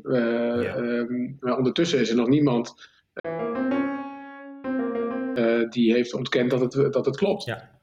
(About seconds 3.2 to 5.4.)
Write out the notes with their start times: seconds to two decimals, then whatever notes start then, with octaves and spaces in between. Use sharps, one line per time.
3.24 E3
3.39 A#3
3.55 C4
3.71 C#4
4.64 C4
4.79 A#3
4.95 A#3
5.11 C4